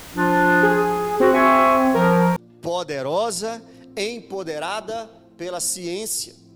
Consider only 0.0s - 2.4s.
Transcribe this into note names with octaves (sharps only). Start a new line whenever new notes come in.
F3 D4 F4
G#4
C4 F#4
E5 G#5 C#6
F3 A#4